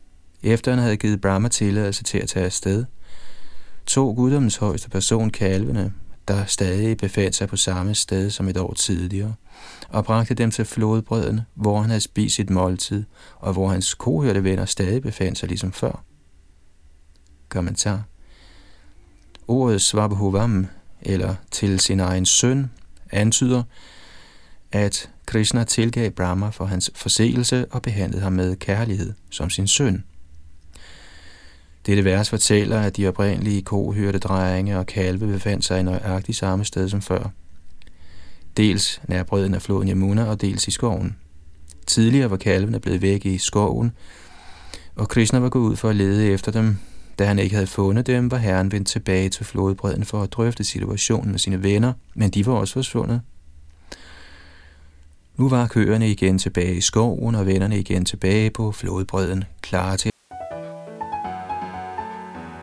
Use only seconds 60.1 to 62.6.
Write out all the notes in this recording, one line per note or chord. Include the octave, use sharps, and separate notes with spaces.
F#5
E5
E3 D5
A3
A5
G#5
F#2 F#5
G#5
F#2
F#5
A3 A5
E2